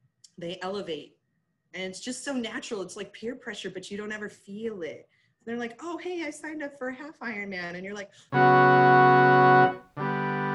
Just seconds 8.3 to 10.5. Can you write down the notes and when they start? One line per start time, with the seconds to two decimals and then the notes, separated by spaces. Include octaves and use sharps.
8.32 C#3 F#3 B3 F#4
9.97 D3 G3 B3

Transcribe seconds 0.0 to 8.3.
They elevate, and it's just so natural. It's like peer pressure, but you don't ever feel it. They're like, "Oh, hey, I signed up for a half Ironman," and you're like,